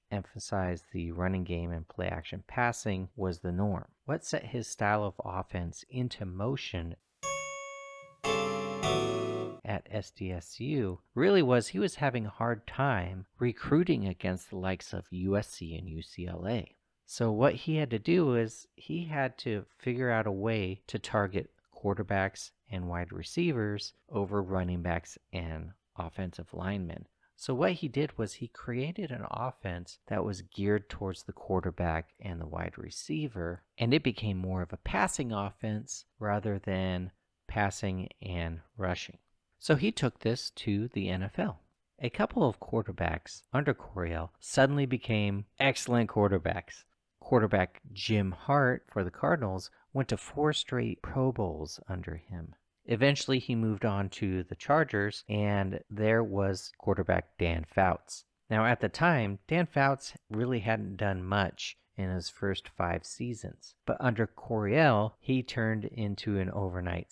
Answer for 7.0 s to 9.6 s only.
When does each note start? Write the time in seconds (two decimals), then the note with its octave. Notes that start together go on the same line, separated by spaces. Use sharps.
7.23 C#5
8.24 G2 C#3 C4 D4 A4 A5
8.83 A1 F#3 B3 D5 E5 D#6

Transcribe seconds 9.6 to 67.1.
at SDSU really was he was having a hard time recruiting against the likes of USC and UCLA. So what he had to do is he had to figure out a way to target quarterbacks and wide receivers over running backs and offensive linemen. So what he did was he created an offense that was geared towards the quarterback and the wide receiver, and it became more of a passing offense rather than passing and rushing. So he took this to the NFL. A couple of quarterbacks under Coryell suddenly became excellent quarterbacks quarterback Jim Hart for the Cardinals went to four straight Pro Bowls under him. Eventually, he moved on to the Chargers, and there was quarterback Dan Fouts. Now, at the time, Dan Fouts really hadn't done much in his first five seasons, but under Coryell, he turned into an overnight